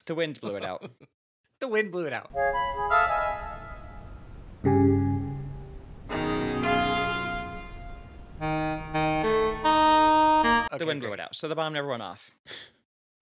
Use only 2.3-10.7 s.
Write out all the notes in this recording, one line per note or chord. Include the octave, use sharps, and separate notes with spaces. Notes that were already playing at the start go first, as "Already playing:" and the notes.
G#4 C#5 F5
B5
G#4
A4 E5 F5 D#6
D#5 E5 G#5
G2 C#3 G4 G#5
F#2 B2 D#3 G#4
F4 F5
D#3
D#3
A3
D#4
A#3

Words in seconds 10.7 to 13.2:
Okay, the wind blew it out. So the bomb never went off.